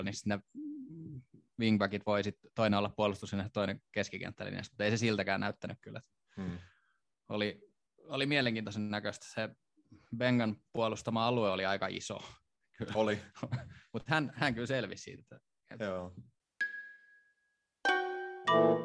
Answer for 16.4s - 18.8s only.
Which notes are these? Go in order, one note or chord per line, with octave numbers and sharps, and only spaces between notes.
G#6
F#4 G5
A#2 E3 A3 B5 D6 A#6